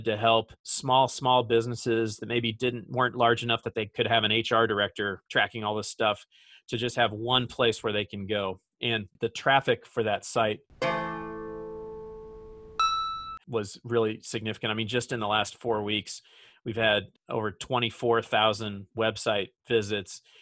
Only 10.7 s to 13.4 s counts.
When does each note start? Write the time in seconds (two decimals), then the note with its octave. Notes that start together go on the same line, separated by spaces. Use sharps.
10.82 E3 A3 C5
12.80 E6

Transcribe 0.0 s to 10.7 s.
to help small small businesses that maybe didn't weren't large enough that they could have an hr director tracking all this stuff to just have one place where they can go and the traffic for that site